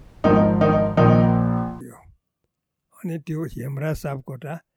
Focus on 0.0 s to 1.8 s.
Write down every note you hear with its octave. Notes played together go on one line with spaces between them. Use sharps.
G#1 G#2 D#3 F3 D#4
D#3 D#4
A#1 A#2 D#3 F3 D#4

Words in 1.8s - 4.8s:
यो। अनि त्यो हेमराज सापकोटा